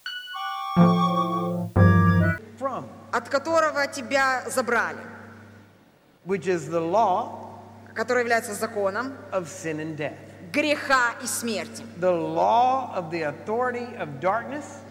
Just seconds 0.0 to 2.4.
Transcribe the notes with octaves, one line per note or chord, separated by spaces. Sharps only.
F#6
G5 C#6 D6
A2 F3
E2 G2 F3 A#4 D6 G#6
E4 D#5 F#6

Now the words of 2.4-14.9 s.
from, от которого тебя забрали, which is the law который является законом of sin and death. греха и смерти. The law of the authority of darkness,